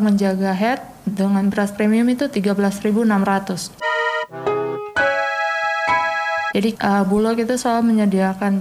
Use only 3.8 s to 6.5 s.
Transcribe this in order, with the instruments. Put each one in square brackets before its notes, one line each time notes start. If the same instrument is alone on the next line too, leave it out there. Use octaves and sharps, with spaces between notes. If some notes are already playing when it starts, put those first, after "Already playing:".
[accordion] A#4 D#5 B5
C3 E3
[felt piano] G#4
[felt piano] C#5 F#6 [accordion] E5 G#5
[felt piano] B5 C#7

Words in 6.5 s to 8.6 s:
Jadi eh, Bulog itu selalu menyediakan